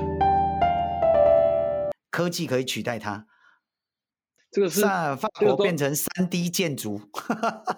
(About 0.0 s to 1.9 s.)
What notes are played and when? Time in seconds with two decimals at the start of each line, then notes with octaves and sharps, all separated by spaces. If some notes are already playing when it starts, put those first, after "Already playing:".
Already playing: E2 D3 G3 A5
0.21 G5
0.62 F5
1.02 E5
1.14 D5
1.26 E5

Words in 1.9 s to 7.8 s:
科技可以取代它？这个是法国变成三 D 建筑，